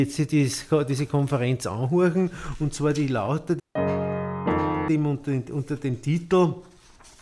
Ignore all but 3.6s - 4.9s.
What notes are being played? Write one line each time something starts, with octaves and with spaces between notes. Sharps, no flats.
F#2 C#3 D#5
F2 D#3